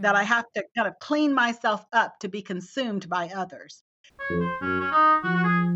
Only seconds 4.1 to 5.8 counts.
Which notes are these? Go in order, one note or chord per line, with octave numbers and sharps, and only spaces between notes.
C#5
F2
C5
F#2 C#4
C#4
D#4
F3 F#4
F#4
G#4